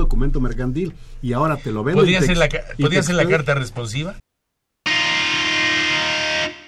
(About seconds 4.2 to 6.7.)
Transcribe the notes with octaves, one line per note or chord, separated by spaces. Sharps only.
D#4 F4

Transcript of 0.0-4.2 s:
documento mercantil y ahora te lo vendo. ¿Podría, ser la, ¿podría ser la carta responsiva?